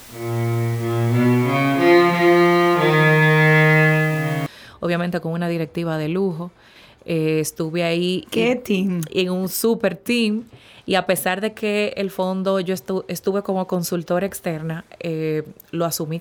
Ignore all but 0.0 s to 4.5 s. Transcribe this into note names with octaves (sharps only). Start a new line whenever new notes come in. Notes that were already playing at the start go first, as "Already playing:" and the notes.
A#2
A#2
B2
C#3
F3
F3
D#3
C#3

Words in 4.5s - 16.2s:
obviamente con una directiva de lujo. Eh, estuve ahí ¿Qué team? en un super team. Y a pesar de que el fondo yo estuve como consultora externa, eh, lo asumí